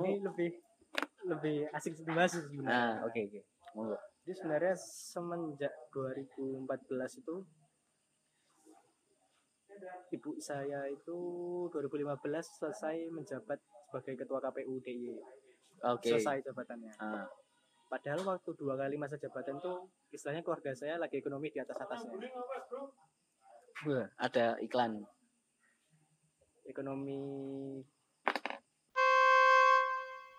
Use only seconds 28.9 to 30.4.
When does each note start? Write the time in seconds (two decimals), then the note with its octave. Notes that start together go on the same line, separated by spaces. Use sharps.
28.98 C5 C#6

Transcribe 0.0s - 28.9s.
ini lebih lebih asik dibahas sebenarnya Nah, oke oke. Monggo. Jadi sebenarnya semenjak 2014 itu ibu saya itu 2015 selesai menjabat sebagai ketua KPU DIY. Oke. Selesai jabatannya. Ah, Padahal waktu dua kali masa jabatan tuh istilahnya keluarga saya lagi ekonomi di atas atasnya. wah, ada iklan. Ekonomi